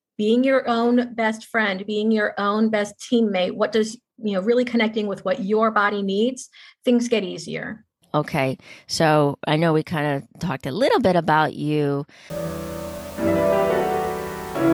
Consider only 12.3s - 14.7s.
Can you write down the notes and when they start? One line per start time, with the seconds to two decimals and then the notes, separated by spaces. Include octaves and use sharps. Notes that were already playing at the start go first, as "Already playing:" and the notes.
Already playing: E2 D3 G3 C#5 D5
13.18 F#2 E3 G3
13.27 E5
13.35 B4 D5
13.52 G4 B4
13.70 F#4 A4
14.55 C#3 E3 C#4 E4